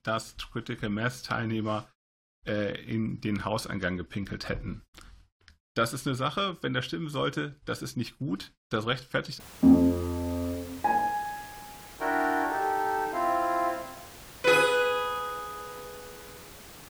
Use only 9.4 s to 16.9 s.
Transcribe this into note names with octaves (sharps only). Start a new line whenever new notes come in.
F2
G#5
D4 E4 F#4 A#4 G5
D#4 G4 A4
C4 E4 F4 F5
G#4 B4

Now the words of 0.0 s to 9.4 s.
dass Critical Mass Teilnehmer äh, in den Hauseingang gepinkelt hätten. Das ist eine Sache, wenn das stimmen sollte, das ist nicht gut. Das rechtfertigt